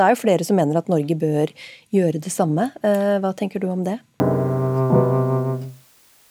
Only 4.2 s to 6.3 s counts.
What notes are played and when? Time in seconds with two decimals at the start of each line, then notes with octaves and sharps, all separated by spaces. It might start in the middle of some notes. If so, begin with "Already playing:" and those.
Already playing: F#2 C3 D#3 G#3 B3 D4
4.90 B2 F#3 B3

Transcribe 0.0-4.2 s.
er jo flere som mener at Norge bør gjøre det samme. Uh, hva tenker du om det?